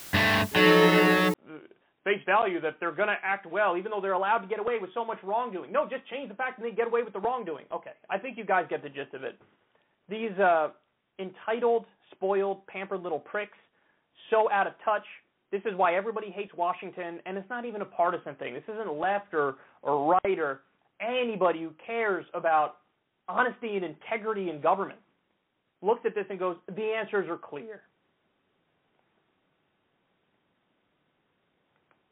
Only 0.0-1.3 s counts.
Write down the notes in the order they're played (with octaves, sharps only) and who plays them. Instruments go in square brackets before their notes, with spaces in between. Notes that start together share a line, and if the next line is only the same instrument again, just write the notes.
[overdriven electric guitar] G2 A3
[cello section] F3 D#4 A4 [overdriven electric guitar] F#3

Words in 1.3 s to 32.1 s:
uh, face value that they're going to act well even though they're allowed to get away with so much wrongdoing. No, just change the fact that they get away with the wrongdoing. Okay, I think you guys get the gist of it. These uh, entitled, spoiled, pampered little pricks, so out of touch. This is why everybody hates Washington, and it's not even a partisan thing. This isn't left or, or right or anybody who cares about honesty and integrity in government looks at this and goes, the answers are clear.